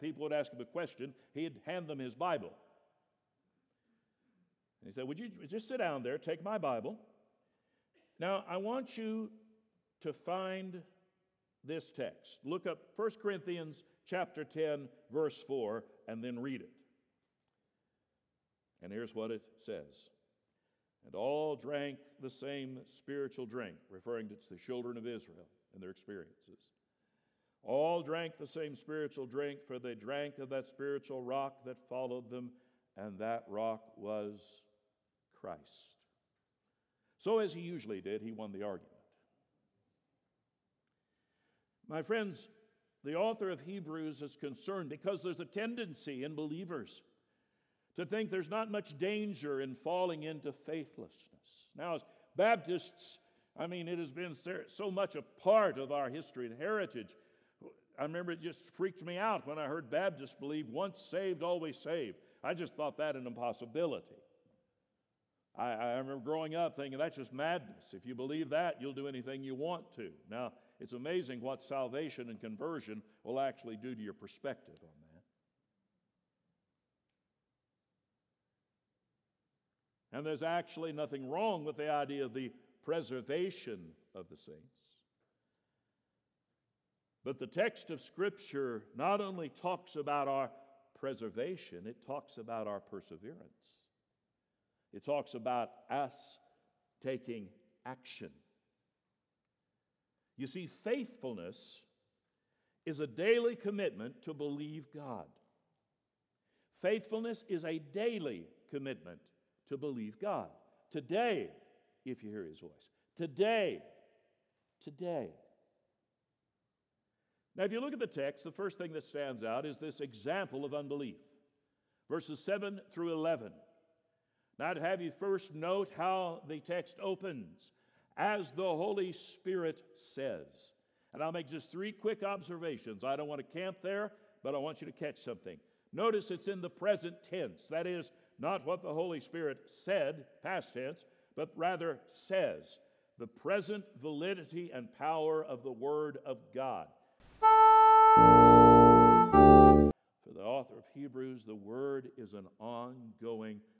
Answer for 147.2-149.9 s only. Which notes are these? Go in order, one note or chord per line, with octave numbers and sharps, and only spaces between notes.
A4
A#1
D2 G4